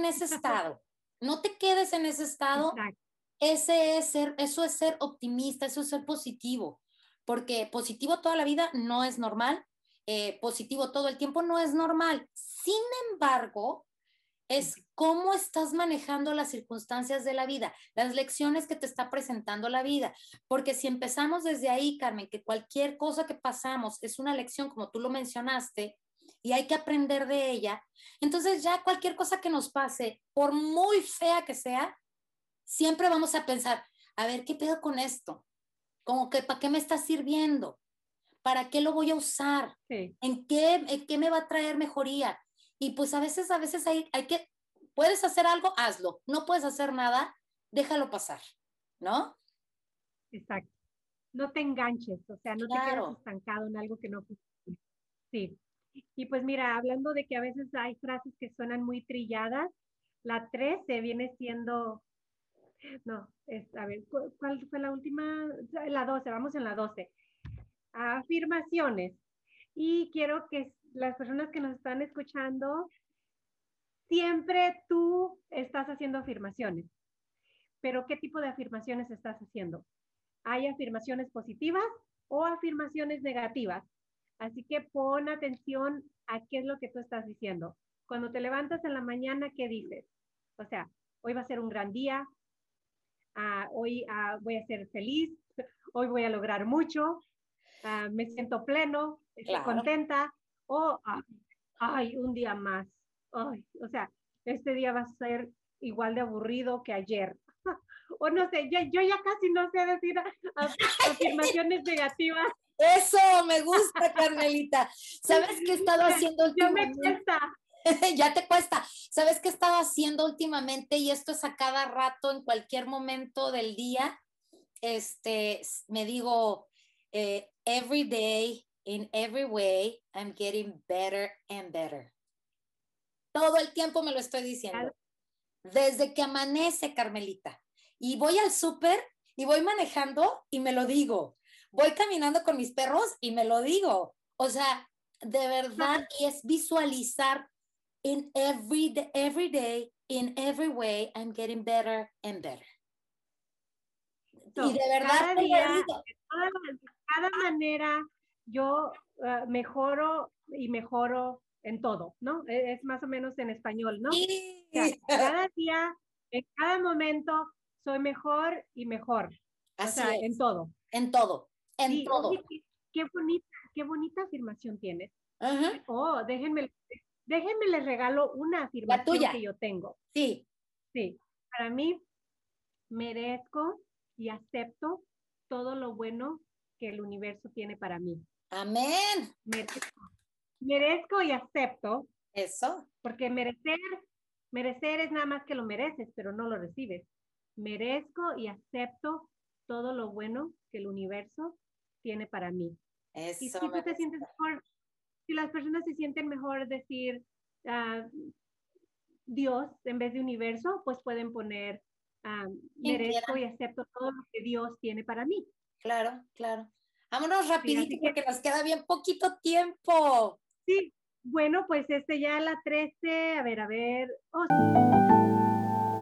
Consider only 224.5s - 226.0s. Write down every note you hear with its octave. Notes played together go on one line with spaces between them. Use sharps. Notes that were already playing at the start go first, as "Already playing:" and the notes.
Already playing: E3 D4 G5 F#6
A2
B3 F#5
G3 G5
A2 A5